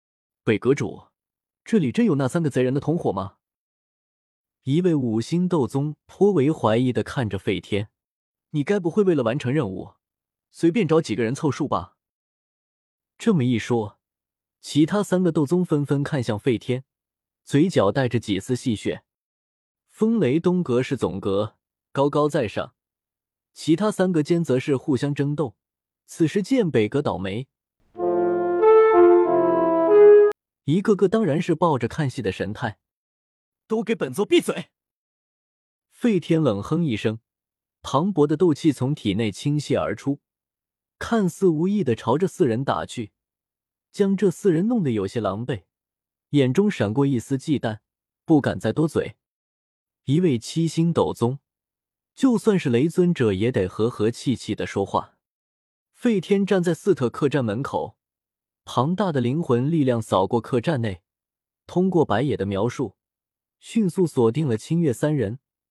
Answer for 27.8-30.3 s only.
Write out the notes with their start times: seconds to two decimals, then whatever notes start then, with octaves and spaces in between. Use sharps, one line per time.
27.96 A2 F3 F4
28.61 A4
28.93 F4
29.24 F2 C3 F3 E4
29.88 G#4